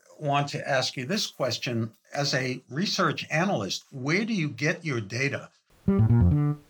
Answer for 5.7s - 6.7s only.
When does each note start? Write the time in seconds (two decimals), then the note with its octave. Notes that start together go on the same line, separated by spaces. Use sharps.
5.88 G3
5.99 A2
6.10 A#2
6.20 F2
6.31 D3